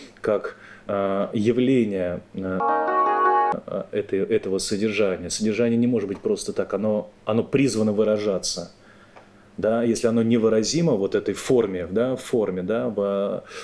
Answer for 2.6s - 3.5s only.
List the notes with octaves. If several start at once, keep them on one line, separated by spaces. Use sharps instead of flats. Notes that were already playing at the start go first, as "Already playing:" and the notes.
Already playing: A#3 C#4
D#4
F#4
G#4
F#4